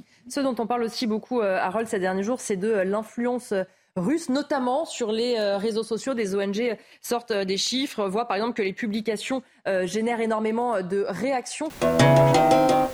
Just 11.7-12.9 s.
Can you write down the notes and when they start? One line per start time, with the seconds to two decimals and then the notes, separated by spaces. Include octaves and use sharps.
11.82 E2
11.99 C#3
12.16 E2
12.34 D#3
12.51 C4
12.69 D#3